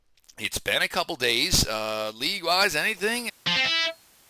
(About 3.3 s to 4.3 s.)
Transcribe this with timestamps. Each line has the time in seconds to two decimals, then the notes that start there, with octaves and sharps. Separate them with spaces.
3.47 F3
3.56 C4
3.64 E4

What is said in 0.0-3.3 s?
it's been a couple days. Uh, league-wise, anything?